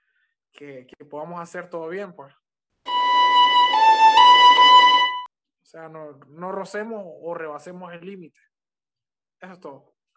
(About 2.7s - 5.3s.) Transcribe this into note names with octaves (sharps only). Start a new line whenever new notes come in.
B5
A5
B5
B5